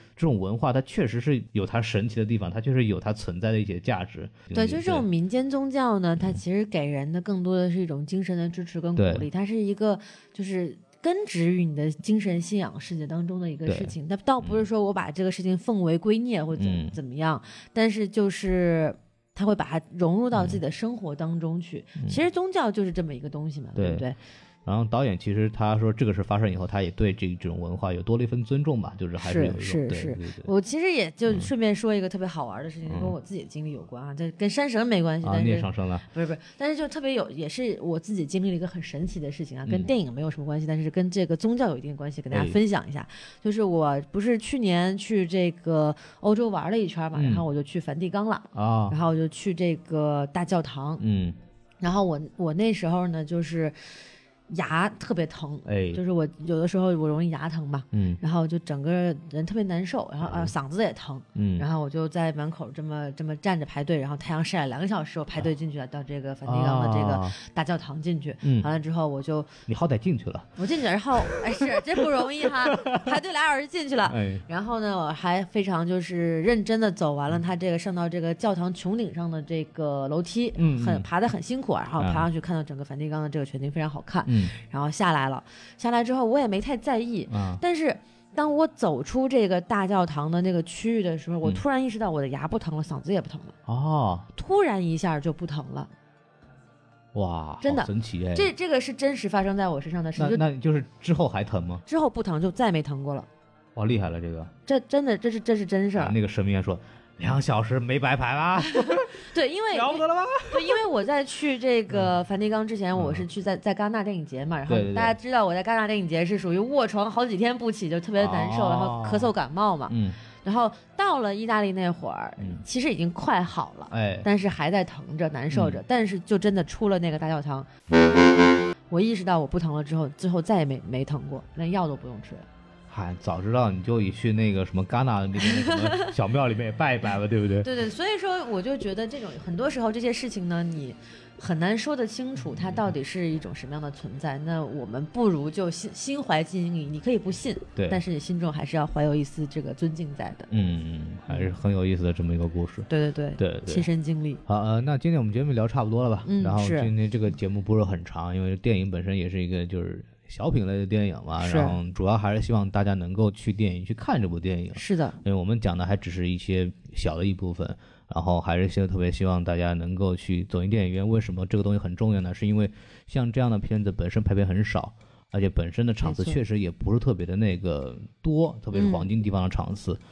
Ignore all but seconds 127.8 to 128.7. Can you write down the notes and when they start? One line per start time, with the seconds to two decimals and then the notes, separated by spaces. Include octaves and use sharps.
127.89 E2
128.13 F2
128.35 F2